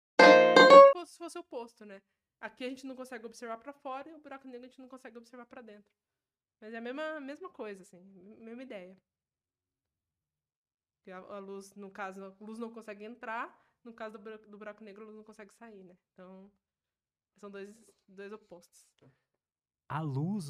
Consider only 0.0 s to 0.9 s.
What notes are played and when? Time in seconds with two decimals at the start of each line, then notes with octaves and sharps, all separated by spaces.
0.19 F3 A#3 D#4 C5
0.56 C5
0.70 C#5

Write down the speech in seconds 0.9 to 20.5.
fosse, fosse oposto, né? Aqui a gente não consegue observar para fora e o buraco negro a gente não consegue observar para dentro. Mas é a mesma, mesma coisa, assim, mesma ideia. Porque a, a, luz, no caso, a luz não consegue entrar, no caso do buraco, do buraco negro, a luz não consegue sair, né? Então, são dois, dois opostos. A luz,